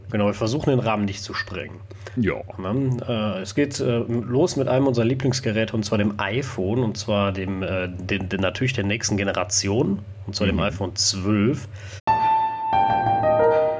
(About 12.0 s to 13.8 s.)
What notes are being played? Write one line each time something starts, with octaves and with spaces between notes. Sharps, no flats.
A5
G5
G5
G5
D#5
A#4